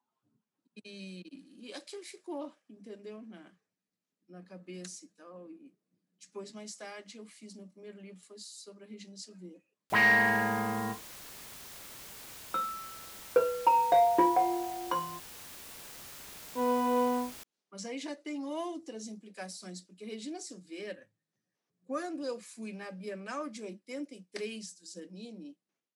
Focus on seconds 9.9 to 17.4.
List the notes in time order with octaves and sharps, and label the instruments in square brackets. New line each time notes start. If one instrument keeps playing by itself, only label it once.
[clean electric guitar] A2 G#3 A#3
[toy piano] E6
B4
A#5
F5
F4
F#5
C6
[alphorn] B3 [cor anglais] B4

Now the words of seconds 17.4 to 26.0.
Mas aí já tem outras implicações, porque Regina Silveira quando eu fui na Bienal de 83 do Zanini,